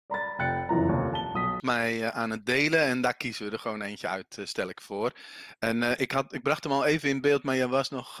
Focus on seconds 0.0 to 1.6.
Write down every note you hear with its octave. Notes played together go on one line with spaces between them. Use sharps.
D5 A#5 B5 A6
F1 G5 F#6 A6 C#7
F#1 F2 E3 A#5
F1 D#2
A5 G7
B1 D#6 B6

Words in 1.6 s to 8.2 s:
mij uh, aan het delen en daar kiezen we er gewoon eentje uit, uh, stel ik voor. En uh, ik, had, ik bracht hem al even in beeld, maar je was nog